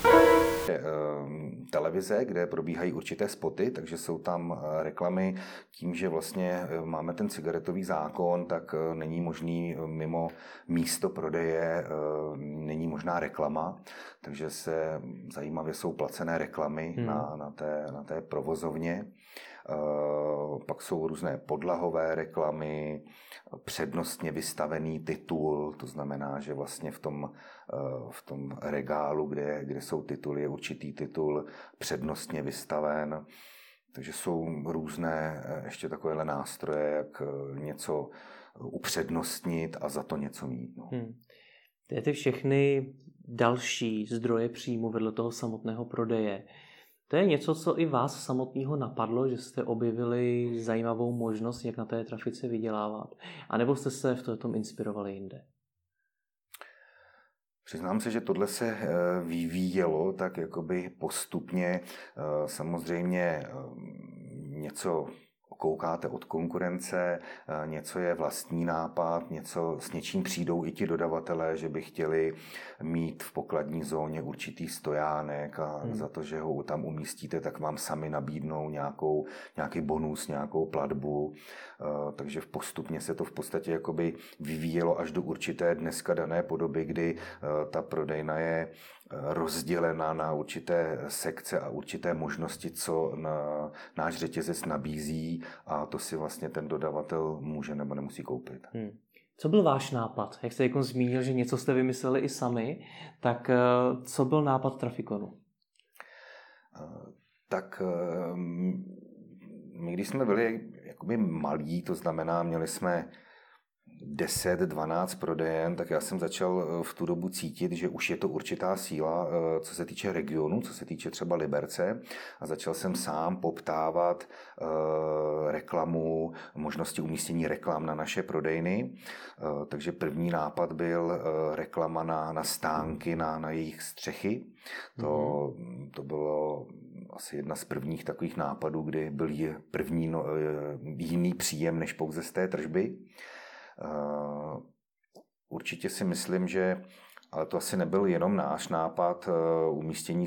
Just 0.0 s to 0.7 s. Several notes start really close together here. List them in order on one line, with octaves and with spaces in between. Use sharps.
A#4 B4 C#5 E4